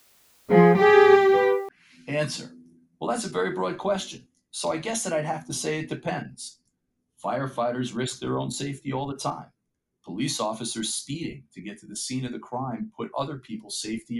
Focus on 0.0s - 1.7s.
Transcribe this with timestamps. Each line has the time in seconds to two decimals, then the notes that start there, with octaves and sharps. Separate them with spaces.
0.49 F3 G#4
0.80 G4 G#4
1.33 B4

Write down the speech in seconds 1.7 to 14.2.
Answer Well, that's a very broad question. So, I guess that I'd have to say it depends. Firefighters risk their own safety all the time. Police officers speeding to get to the scene of the crime put other people's safety